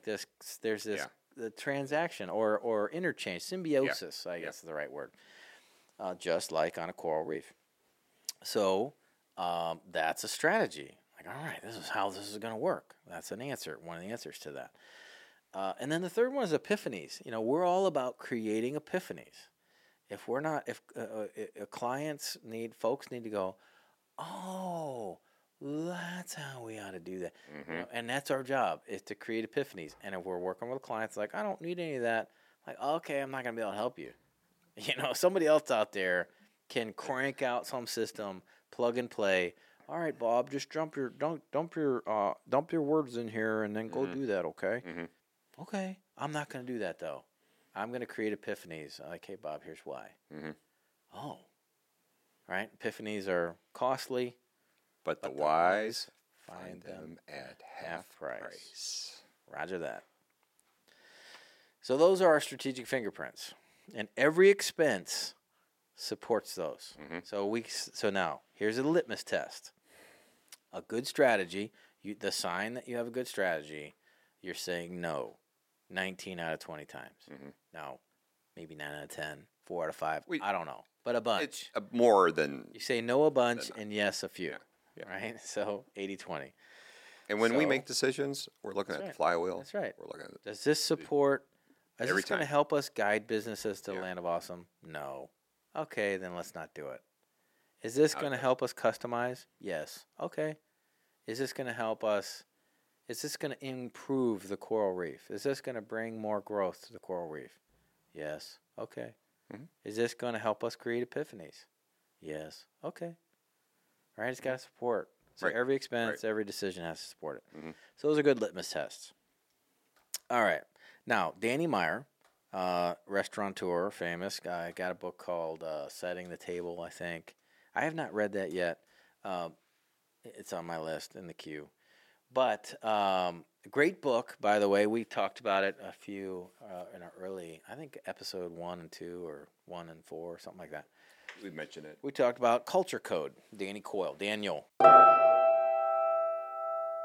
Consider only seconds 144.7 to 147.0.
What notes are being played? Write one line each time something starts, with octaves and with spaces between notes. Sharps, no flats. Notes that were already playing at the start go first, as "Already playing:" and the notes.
E5 G5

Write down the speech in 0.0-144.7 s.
this there's this Yeah. the transaction or or interchange, symbiosis, I Yeah. guess is the right word. Uh, just like on a coral reef. So um, that's a strategy. Like, all right, this is how this is going to work. That's an answer, one of the answers to that. Uh, and then the third one is epiphanies. You know, we're all about creating epiphanies. If we're not, if uh, uh, uh, clients need, folks need to go, oh, that's how we ought to do that. You know, and that's our job is to create epiphanies. And if we're working with clients, like I don't need any of that. Like okay, I'm not gonna be able to help you. You know, somebody else out there can crank out some system, plug and play. All right, Bob, just dump your dump dump your uh, dump your words in here and then go do that. Okay. Mhm. Okay, I'm not gonna do that though. I'm gonna create epiphanies. Like, hey, Bob, here's why. Mhm. Oh, right. Epiphanies are costly. But the But the wise find them at half price. price. Roger that. So those are our strategic fingerprints, and every expense supports those. So we so now here's a litmus test. A good strategy, you, the sign that you have a good strategy, you're saying no, 19 out of 20 times. Mm-hmm. Now, maybe 9 out of 10, 4 out of 5, We- I don't know, but a bunch. It's more than. you say no a bunch and yes a few, Yeah, yeah. right? So 80-20. And when we make decisions, we're looking at That's the right. flywheel. That's right. We're looking at Does this support? Is Every this going to help us guide businesses to the Yeah. land of awesome? No. Okay, then let's not do it. Is this going to help us customize? Yes. Okay. Is this going to help us? Is this going to improve the coral reef? Is this going to bring more growth to the coral reef? Yes. Okay. Mhm. Is this going to help us create epiphanies? Yes. Okay. Right. It's got to support. So Right. every expense, Right. every decision has to support it. Mhm. So those are good litmus tests. All right. Now, Danny Meyer, uh, restaurateur, famous guy, got a book called uh, Setting the Table, I think. I have not read that yet. Um, it's on my list in the queue. But um, great book, by the way. We talked about it a few uh, in our early, I think episode one and two, or one and four, or something like that. We mentioned it. We talked about Culture Code, Danny Coyle, Daniel